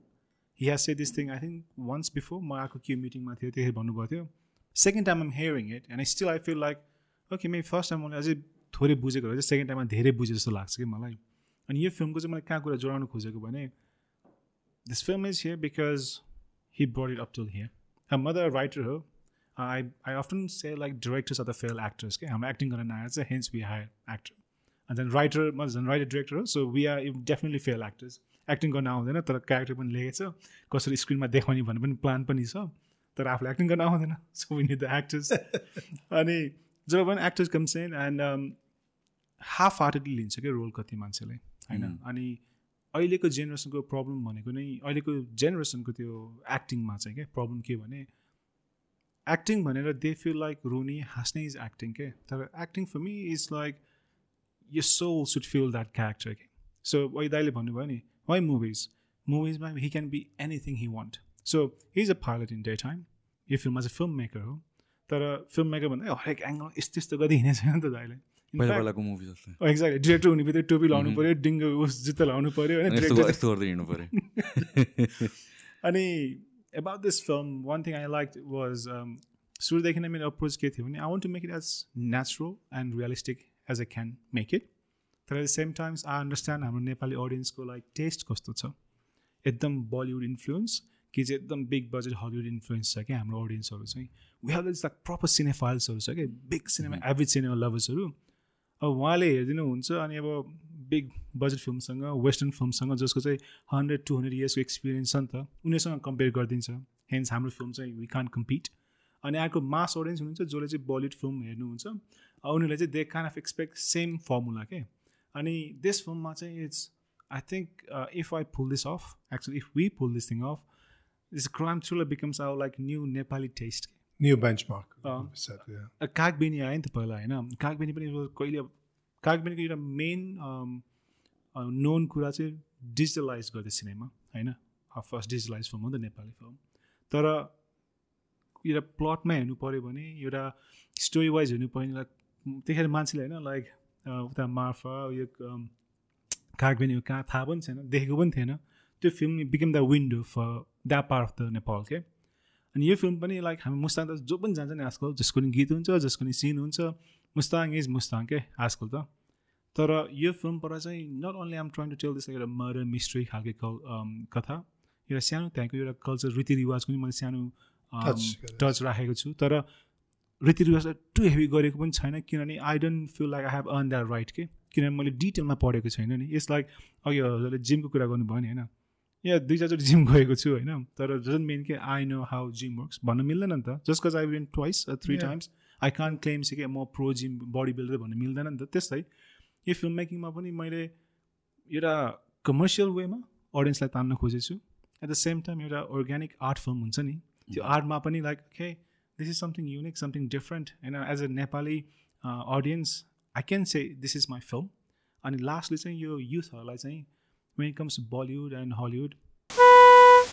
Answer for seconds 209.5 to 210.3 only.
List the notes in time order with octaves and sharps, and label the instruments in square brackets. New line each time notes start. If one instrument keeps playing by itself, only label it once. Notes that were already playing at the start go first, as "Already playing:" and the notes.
[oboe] B4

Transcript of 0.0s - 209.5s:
he has say this thing I think once before म आएको के मिटिङमा थियो त्यही भन्नुभएको थियो second time um hearing it and still I feel like okay may first time मैले अझै थोरै बुझेको रहेछ सेकेन्ड टाइममा धेरै बुझे जस्तो लाग्छ कि मलाई अनि यो फिल्मको चाहिँ मैले कहाँ कुरा जोडाउनु खोजेको भने this film is here because he brought it up till here. Her mother, a writer, हो I, I often say like directors are the failed actors. Okay? I'm acting on an actor, hence we hire actor. And then writer, म झन् writer director हो so we are definitely fail actors. Acting गर्न आउँदैन तर character पनि लेखेको छ कसरी स्क्रिनमा देखाउने भन्ने पनि प्लान पनि छ तर आफूलाई एक्टिङ गर्न आउँदैन so we need the actors अनि जब पनि actors comes and half heartedly लिन्छ क्या रोल कति मान्छेले होइन अनि अहिलेको जेनेरेसनको प्रब्लम भनेको नै अहिलेको जेनेरेसनको त्यो एक्टिङमा चाहिँ क्या प्रब्लम के भने एक्टिङ भनेर दे फिल लाइक रोनी हाँस्ने इज एक्टिङ के तर acting for me is like यो soul should feel that character के सो वै दाइले भन्नुभयो नि why movies मुभिजमा he can be anything he want so he is a pilot in day time यो फिल्ममा चाहिँ फिल्म मेकर हो तर फिल्म मेकर भन्दा हरेक एङ्गल यस्तो यस्तो गर्दै हिँडेको छैन नि त दाइले. एक्ज्याक्टली डिरेक्टर हुने बित्तिकै टोपी लाउनु पऱ्यो डिङ्गो उस जुत्ता लाउनु पऱ्यो होइन? अनि about this film one thing I like was सुरुदेखि नै मेरो अप्रोच के थियो भने I want to make it as natural and realistic as I can make it तर at the same times I understand हाम्रो नेपाली अडियन्सको लाइक टेस्ट कस्तो छ। एकदम बलिउड इन्फ्लुएन्स कि चाहिँ एकदम बिग बजेट हलिउड इन्फ्लुएन्स छ क्या हाम्रो अडियन्सहरू चाहिँ। We have this like proper सिनेफाइल्सहरू छ क्या बिग सिनेमा एभरेज सिनेमा लभर्सहरू अब उहाँले हेरिदिनु हुन्छ अनि अब बिग बजेट फिल्मसँग वेस्टर्न फिल्मसँग जसको चाहिँ हन्ड्रेड टु हन्ड्रेड इयर्सको एक्सपिरियन्स छ नि त उनीहरूसँग कम्पेयर गरिदिन्छ। हेन्स हाम्रो फिल्म चाहिँ वी कान कम्पिट अनि अर्को मास अडियन्स हुनुहुन्छ जसले चाहिँ बलिउड फिल्म हेर्नुहुन्छ। उनीहरूले चाहिँ दे कान अफ एक्सपेक्ट सेम फर्मुला के? अनि त्यस फिल्ममा चाहिँ it's I think if I pull this off actually if we pull this thing off this crime thriller becomes our like new Nepali taste new benchmark. Kagbeni आयो नि त पहिला होइन? कागबेनी पनि कहिले अब कागबेनीको एउटा मेन नोन कुरा चाहिँ डिजिटलाइज गर्दै सिनेमा होइन? फर्स्ट डिजिटलाइज फिल्म हो नि त नेपाली फिल्म तर एउटा प्लटमा हेर्नु पऱ्यो भने एउटा स्टोरी वाइज हेर्नु पऱ्यो भने लाइक त्यतिखेर मान्छेले होइन? लाइक उता मार्फा यो कागबेनी कहाँ थाहा पनि छैन देखेको पनि थिएन। त्यो film become the window for that part of the Nepal के अनि यो फिल्म पनि लाइक हामी मुस्ताङ त जो पनि जान्छ नि आजकल जसको नि गीत हुन्छ जसको नि सिन हुन्छ मुस्ताङ इज मुस्ताङ के? आजकल त। तर यो फिल्मबाट चाहिँ not only um trying to tell this एउटा मर्डर मिस्ट्री खालको अम, कथा एउटा सानो त्यहाँको एउटा कल्चर रीतिरिवाजको पनि मैले सानो टच राखेको छु। तर रीतिरिवाजलाई टु हेभी गरेको पनि छैन किनभने I don't feel like I have earn that right के? किनभने मैले डिटेलमा पढेको छैन नि। इट्स लाइक अघि हजुरले जिमको कुरा गर्नुभयो नि होइन? या दुई चारचोटि जिम गएको छु होइन? तर जन मेन के I know how gym works भन्न मिल्दैन नि त। Just cause I went twice three. Times I can claim चाहिँ के म प्रो जिम बडी बिल्डर भन्नु मिल्दैन नि त। त्यस्तै यो फिल्म मेकिङमा पनि मैले एउटा कमर्सियल वेमा अडियन्सलाई तान्न खोजेको छु एट द सेम टाइम एउटा अर्ग्यानिक आर्ट फिल्म हुन्छ नि। त्यो आर्टमा पनि like okay this is something unique something different होइन? As a Nepali audience I can say this is my film अनि लास्टले चाहिँ यो युथहरूलाई चाहिँ when it comes to Bollywood and Hollywood,